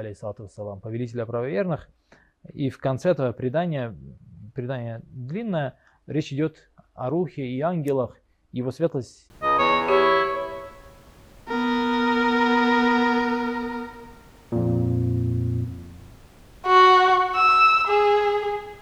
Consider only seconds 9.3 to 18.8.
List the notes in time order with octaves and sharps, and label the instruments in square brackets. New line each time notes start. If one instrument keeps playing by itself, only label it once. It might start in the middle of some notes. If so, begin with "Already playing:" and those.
[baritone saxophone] C#2 [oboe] D#5
[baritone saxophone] E2 [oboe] C#5
[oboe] E4 [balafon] G4 [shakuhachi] C#5
[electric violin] B3 A#4
[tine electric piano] F2 A#2
[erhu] F#4
E6
G#4